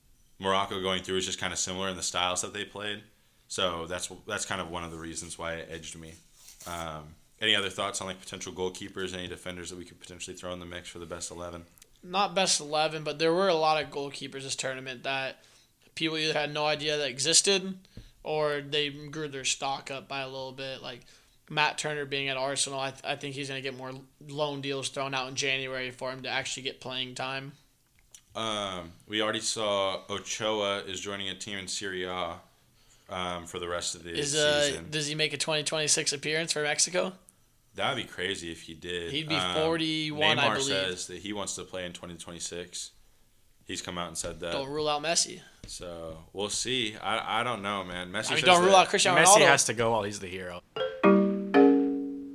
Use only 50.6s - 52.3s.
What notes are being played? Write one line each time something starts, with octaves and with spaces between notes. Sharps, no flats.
A4 C5
G3 A#3 E4 G4
C#4 G#4 A#4 D5 F#5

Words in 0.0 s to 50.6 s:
Morocco going through is just kind of similar in the styles that they played. So that's that's kind of one of the reasons why it edged me. Um, any other thoughts on like potential goalkeepers, any defenders that we could potentially throw in the mix for the best eleven? Not best 11, but there were a lot of goalkeepers this tournament that people either had no idea that existed or they grew their stock up by a little bit. Like Matt Turner being at Arsenal, I, th- I think he's going to get more loan deals thrown out in January for him to actually get playing time. Um, we already saw Ochoa is joining a team in Serie A um, for the rest of the Is uh, season. does he make a 2026 appearance for Mexico? That'd be crazy if he did. He'd be Um, 41, Neymar I believe. says that he wants to play in 2026. He's come out and said that. Don't rule out Messi. So we'll see. I, I don't know, man. Messi I mean, says don't rule out Cristiano Messi Ronaldo. has to go while he's the hero.